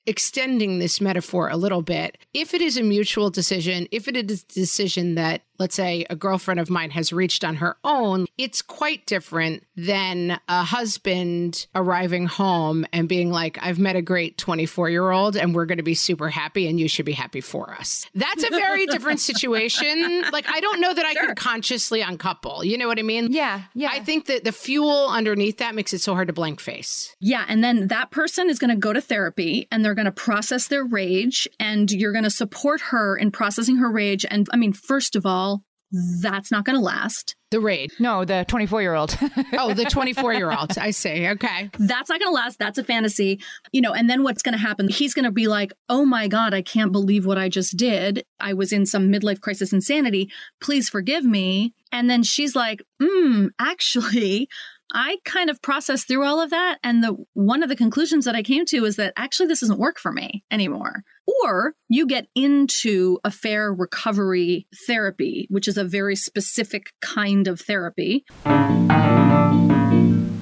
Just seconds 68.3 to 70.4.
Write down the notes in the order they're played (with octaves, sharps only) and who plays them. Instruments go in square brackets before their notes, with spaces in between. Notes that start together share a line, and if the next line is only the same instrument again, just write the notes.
[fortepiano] D3
[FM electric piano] A2 [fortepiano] C#3
[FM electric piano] F3 A#3 D4
[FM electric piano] A2 [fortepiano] D#3
[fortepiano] D3
[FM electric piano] F3 A#3 D4
[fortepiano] C#3
[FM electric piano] A2 [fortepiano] D3
[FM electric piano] F3 A#3 D4
[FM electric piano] A2 [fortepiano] C#3
[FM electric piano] F3 A#3 D4
G#2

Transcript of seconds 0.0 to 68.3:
Extending this metaphor a little bit, if it is a mutual decision, if it is a decision that let's say a girlfriend of mine has reached on her own, it's quite different than a husband arriving home and being like, I've met a great 24 year old and we're going to be super happy and you should be happy for us. That's a very different situation. Like, I don't know that I sure. could consciously uncouple. You know what I mean? Yeah. Yeah. I think that the fuel underneath that makes it so hard to blank face. Yeah. And then that person is going to go to therapy and they're going to process their rage and you're going to support her in processing her rage. And I mean, first of all, that's not going to last. The raid. No, the 24 year old. oh, the 24 year old. I see. Okay. That's not going to last. That's a fantasy. You know, and then what's going to happen? He's going to be like, oh my God, I can't believe what I just did. I was in some midlife crisis insanity. Please forgive me. And then she's like, hmm, actually, I kind of processed through all of that. And the one of the conclusions that I came to is that actually this doesn't work for me anymore. Or you get into affair recovery therapy, which is a very specific kind of therapy